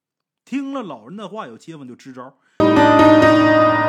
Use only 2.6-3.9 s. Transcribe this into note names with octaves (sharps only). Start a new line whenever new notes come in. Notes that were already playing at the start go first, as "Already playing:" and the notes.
Already playing: A2 G3 D#4
D4
D#4
D#4